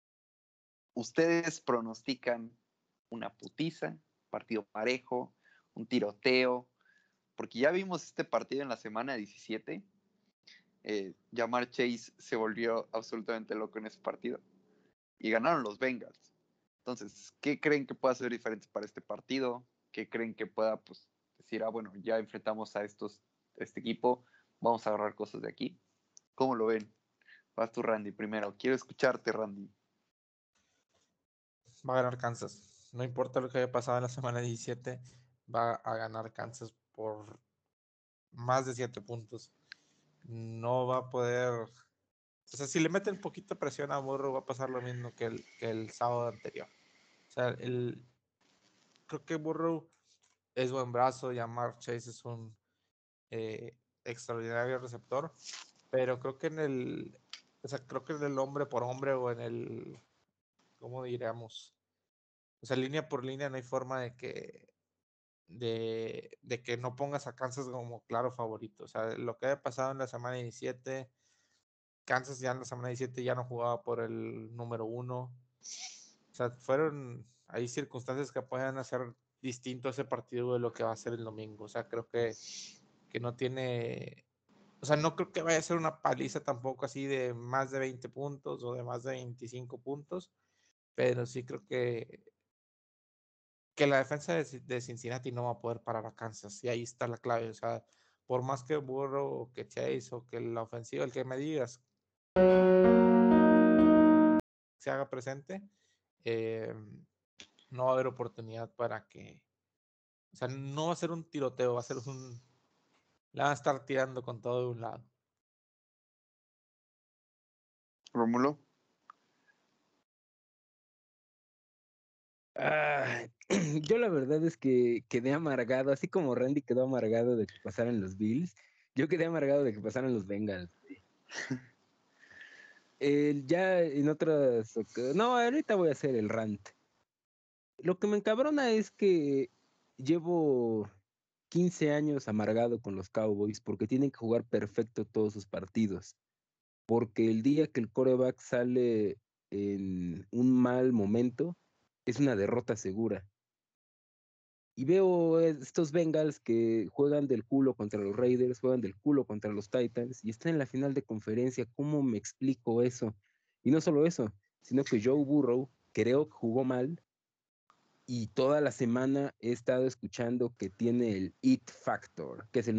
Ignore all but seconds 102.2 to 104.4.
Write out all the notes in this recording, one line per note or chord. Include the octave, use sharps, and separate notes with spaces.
F#3
A#3
D#4
D#4